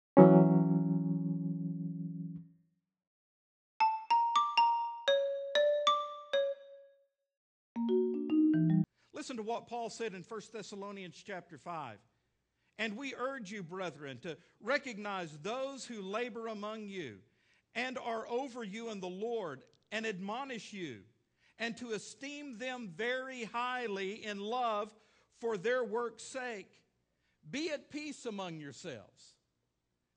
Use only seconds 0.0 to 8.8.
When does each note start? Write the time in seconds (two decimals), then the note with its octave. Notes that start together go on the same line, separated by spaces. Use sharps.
0.17 E3 F#3 C#4
3.80 A5
4.10 A#5
4.36 D6
4.57 A#5
5.08 C#5
5.55 D5
5.87 D6
6.33 C#5
7.76 A#3
7.89 F#4
8.14 D4
8.30 D#4
8.54 E3
8.70 G3